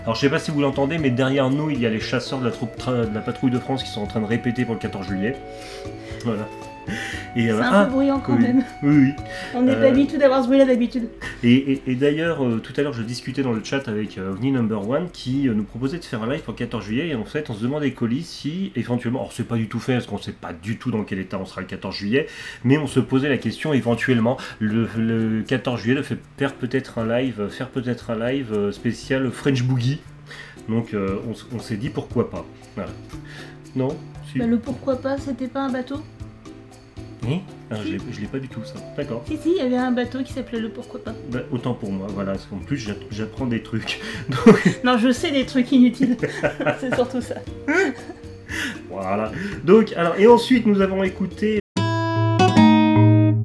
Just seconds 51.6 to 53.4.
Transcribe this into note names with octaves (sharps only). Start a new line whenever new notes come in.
A2 E4
A2
F#4
E4
A3 D#4
A2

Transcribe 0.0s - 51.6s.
Alors je sais pas si vous l'entendez, mais derrière nous il y a les chasseurs de la, troupe de la patrouille de France qui sont en train de répéter pour le 14 juillet. Voilà. C'est euh, un ah, peu bruyant quand oui. même. oui, oui. On n'est Euh, pas habitué d'avoir ce bruit-là d'habitude. Et, et- et d'ailleurs, euh, tout à l'heure, je discutais dans le chat avec euh, OVNI Number One qui euh, nous proposait de faire un live pour le 14 juillet. Et en fait, on se demandait colis si éventuellement, alors c'est pas du tout fait parce qu'on sait pas du tout dans quel état on sera le 14 juillet, mais on se posait la question éventuellement le, le 14 juillet de fa- faire peut-être un live, faire peut-être un live euh, spécial French Boogie. Donc, euh, on, s'est dit pourquoi pas. Voilà. Non? Si Bah, le pourquoi pas, c'était pas un bateau? Oui Ah, je l'ai- je l'ai pas du tout ça. D'accord. Si, si, il y avait un bateau qui s'appelait le Pourquoi pas. Bah, autant pour moi, voilà. parce qu'en plus, j'app- j'apprends des trucs. Non, je sais des trucs inutiles. c'est surtout ça. Voilà. Donc, alors, et ensuite, nous avons écouté